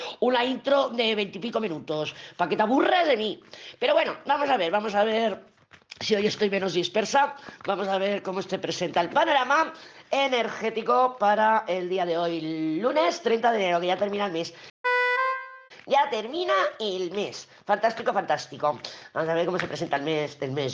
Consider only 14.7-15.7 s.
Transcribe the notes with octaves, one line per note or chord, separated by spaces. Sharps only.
B4
C5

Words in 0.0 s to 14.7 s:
una intro de veintipico minutos, para que te aburres de mí. Pero bueno, vamos a ver, vamos a ver si hoy estoy menos dispersa, vamos a ver cómo se presenta el panorama energético para el día de hoy, lunes 30 de enero, que ya termina el mes.